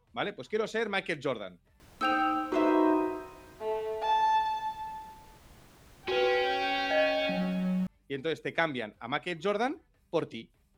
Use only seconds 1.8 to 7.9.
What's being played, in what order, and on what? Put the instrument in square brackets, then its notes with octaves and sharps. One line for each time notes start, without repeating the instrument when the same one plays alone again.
[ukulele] D#4 C5 G5 [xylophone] E6 G6 F7
[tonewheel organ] D#4 [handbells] F#4 A#5 [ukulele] B4 C5 E5
[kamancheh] A3
A5
[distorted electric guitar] C#4 [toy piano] F#4 B4 [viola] G5
[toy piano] D#5
[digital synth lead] F#3